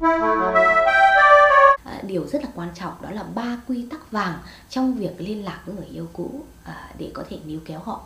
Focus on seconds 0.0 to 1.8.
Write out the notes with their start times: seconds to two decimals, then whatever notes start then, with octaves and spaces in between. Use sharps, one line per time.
0.02 E4
0.20 A3
0.38 F#3
0.54 E5
0.87 G5
1.17 D5
1.50 C#5